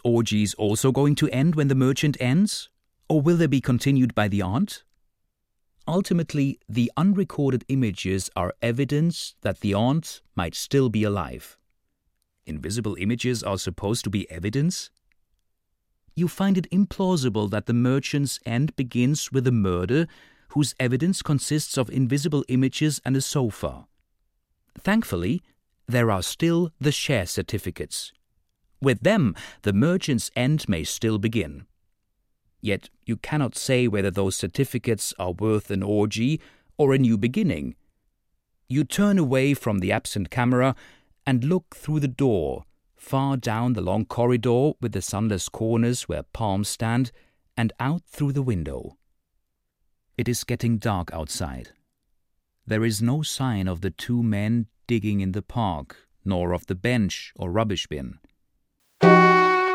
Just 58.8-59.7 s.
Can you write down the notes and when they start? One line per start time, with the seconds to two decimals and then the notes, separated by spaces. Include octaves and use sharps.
59.03 F3 D#4 F#4 G4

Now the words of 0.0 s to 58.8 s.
orgies also going to end when the merchant ends? Or will they be continued by the aunt? Ultimately, the unrecorded images are evidence that the aunt might still be alive. Invisible images are supposed to be evidence? you find it implausible that the merchant's end begins with a murder whose evidence consists of invisible images and a sofa. Thankfully, there are still the share certificates. With them, the merchant's end may still begin. Yet you cannot say whether those certificates are worth an orgy or a new beginning. You turn away from the absent camera and look through the door far down the long corridor with the sunless corners where palms stand, and out through the window. It is getting dark outside. There is no sign of the two men digging in the park, nor of the bench or rubbish bin.